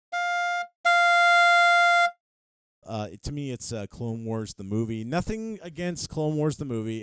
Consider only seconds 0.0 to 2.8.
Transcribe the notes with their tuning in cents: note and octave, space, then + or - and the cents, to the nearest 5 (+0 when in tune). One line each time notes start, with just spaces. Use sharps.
F5 +10
F5 -5